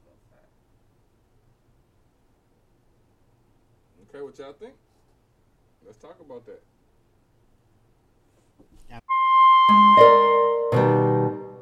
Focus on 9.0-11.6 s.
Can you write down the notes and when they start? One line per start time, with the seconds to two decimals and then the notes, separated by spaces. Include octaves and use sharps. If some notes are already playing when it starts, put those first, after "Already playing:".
9.10 C6
9.69 G#3
9.97 A#4 D5 D#5
10.72 B2 D#3 G3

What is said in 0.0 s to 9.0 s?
Most High. Okay, what y'all think? Let's talk about that. I